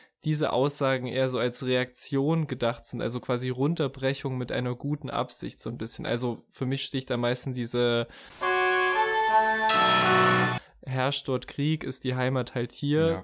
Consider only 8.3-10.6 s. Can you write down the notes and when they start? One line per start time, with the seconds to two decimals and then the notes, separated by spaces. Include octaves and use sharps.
8.42 F#4 C#5 C6 D6
8.95 A4 A5
9.30 A3
9.70 B1 E5
10.03 F#4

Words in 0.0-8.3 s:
diese Aussagen eher so als Reaktion gedacht sind, also quasi Runterbrechung mit einer guten Absicht so ein bisschen. Also für mich sticht am meisten diese